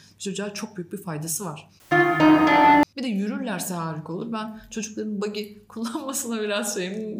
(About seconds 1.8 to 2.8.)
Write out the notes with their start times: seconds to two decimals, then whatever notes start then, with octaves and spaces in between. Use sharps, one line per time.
1.91 D#3 F4
2.20 F#2 D#4
2.47 F#2 D4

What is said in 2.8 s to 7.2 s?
Bir de yürürlerse harika olur. Ben çocukların buggy kullanmasına biraz şeyim.